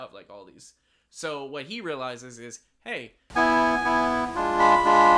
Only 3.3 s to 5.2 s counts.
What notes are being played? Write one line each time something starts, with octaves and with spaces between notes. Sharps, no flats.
B3 E4 G#5
B3 E4
G#3 D4 F4
B5
G#3 D4 F4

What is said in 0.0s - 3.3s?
of like all these. So what he realizes is, hey,